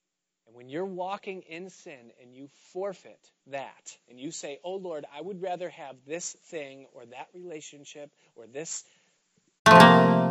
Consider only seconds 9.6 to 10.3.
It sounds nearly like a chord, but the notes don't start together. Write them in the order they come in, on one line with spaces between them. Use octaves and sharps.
A3 F3 C3 A#3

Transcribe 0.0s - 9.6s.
And when you're walking in sin and you forfeit that, and you say, Oh Lord, I would rather have this thing or that relationship or this